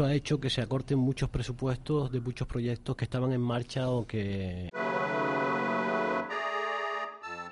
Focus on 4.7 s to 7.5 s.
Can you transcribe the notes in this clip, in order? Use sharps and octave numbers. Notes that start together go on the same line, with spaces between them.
D#2 C#3 F#3 A3 B4
A3 G#4 D5 A#5
F2 A5 E6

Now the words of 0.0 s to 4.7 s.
ha hecho que se acorten muchos presupuestos de muchos proyectos que estaban en marcha o que